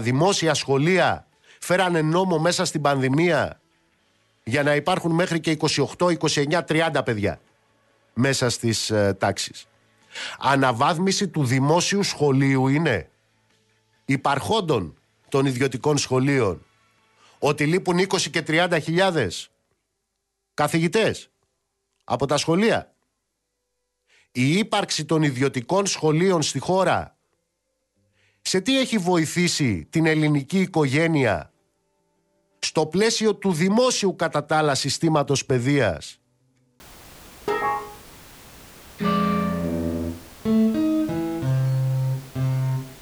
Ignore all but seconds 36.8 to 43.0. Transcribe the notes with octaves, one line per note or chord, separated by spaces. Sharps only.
C4 G#4 A#4
G#5 C#6
F2 G#3 D5
E2
A3
D#4
E3
C3
C3